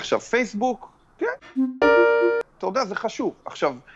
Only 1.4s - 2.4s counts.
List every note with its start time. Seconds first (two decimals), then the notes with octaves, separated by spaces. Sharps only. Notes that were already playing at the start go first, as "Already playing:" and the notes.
1.56 C4
1.82 D4 A#4 D5
1.96 F4
2.21 F4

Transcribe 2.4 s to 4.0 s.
אתה יודע, זה חשוב. עכשיו,